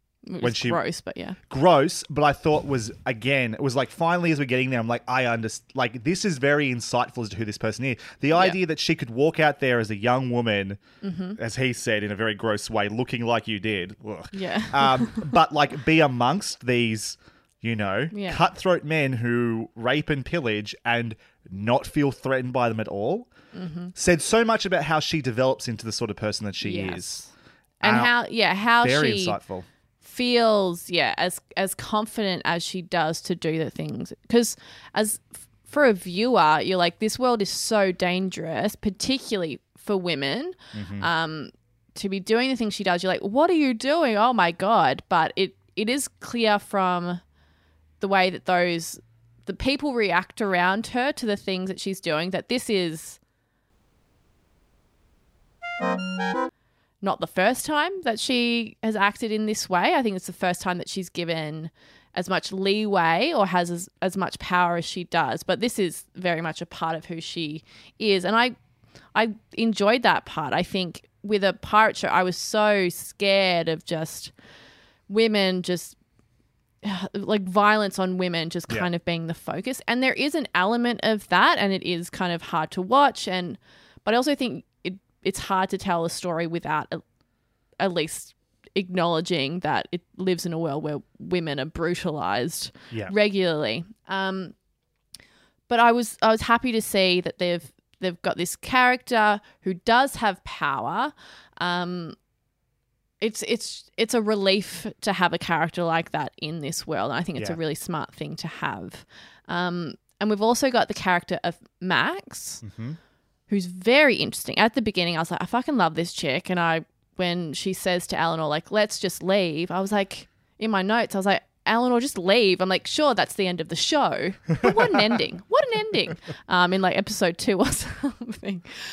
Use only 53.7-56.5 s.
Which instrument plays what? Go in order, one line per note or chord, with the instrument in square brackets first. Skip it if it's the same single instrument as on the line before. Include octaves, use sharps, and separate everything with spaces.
[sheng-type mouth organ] F5
[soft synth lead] F#3 [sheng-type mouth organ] A#3 C4 D#5
[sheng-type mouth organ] F6
A#4 G5 G#5
[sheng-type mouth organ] C4 B4 [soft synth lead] E4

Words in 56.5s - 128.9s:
not the first time that she has acted in this way. I think it's the first time that she's given as much leeway or has as, as much power as she does. But this is very much a part of who she is. And I I enjoyed that part. I think with a pirate show, I was so scared of just women just like violence on women just Yeah. kind of being the focus and there is an element of that and it is kind of hard to watch and but i also think it, it's hard to tell a story without at least acknowledging that it lives in a world where women are brutalized Yeah. regularly um but i was i was happy to see that they've they've got this character who does have power um it's it's it's a relief to have a character like that in this world. And I think it's a really smart thing to have. Um, and we've also got the character of Max, who's very interesting. At the beginning, I was like, I fucking love this chick, and I when she says to Eleanor like, "Let's just leave," I was like, in my notes, I was like. Eleanor, just leave. I'm like, sure, that's the end of the show. But what an ending. What an ending. Um, in like episode two or something.